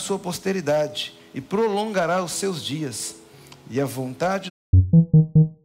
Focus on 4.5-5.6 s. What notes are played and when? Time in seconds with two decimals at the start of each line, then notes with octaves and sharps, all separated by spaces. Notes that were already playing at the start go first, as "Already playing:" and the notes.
4.73 F#2
4.93 E3
5.13 D#3
5.35 D#3